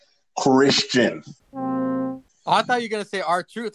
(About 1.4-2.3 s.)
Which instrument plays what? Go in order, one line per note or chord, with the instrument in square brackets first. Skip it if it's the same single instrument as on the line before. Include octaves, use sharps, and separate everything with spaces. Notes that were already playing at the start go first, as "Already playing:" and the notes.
[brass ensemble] C3 F#3 A#3 C4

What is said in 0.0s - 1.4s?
Christian.